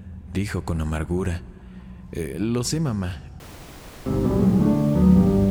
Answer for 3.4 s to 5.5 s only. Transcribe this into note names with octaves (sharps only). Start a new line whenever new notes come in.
G#1 G#2 C3
A#1 B2 G3
D#1 F#2 A2 G#3
D3 A3 D4
D#2 F#3 B3
G#1 C#2 G2 G3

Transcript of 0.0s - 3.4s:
dijo con amargura. Eh, lo sé, mamá.